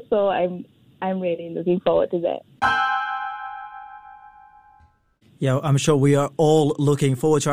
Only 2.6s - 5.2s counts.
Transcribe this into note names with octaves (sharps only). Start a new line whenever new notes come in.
G5 G#5 C6 E6 F#6 G6